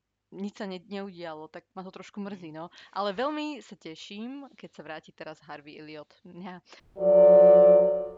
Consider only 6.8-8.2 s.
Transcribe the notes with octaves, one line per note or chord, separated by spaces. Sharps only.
F3 F#3 A4 D5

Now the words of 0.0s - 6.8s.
nič sa ne, neudialo, tak ma to trošku mrzí, no. Ale veľmi sa teším, keď sa vráti teraz Harvey Elliot. Ja